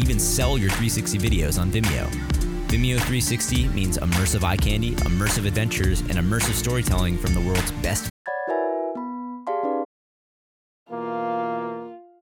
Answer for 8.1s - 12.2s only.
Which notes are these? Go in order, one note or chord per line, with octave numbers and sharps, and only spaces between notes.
C#5 D5 F#5 B5 G#6 A6
E4 F#4 A#4 B4 E5 G#5
B3 B5
G4 G#4 D5 F5 A5 C6
C#4 D#4 B4 D5
B2 E3 A#3 F4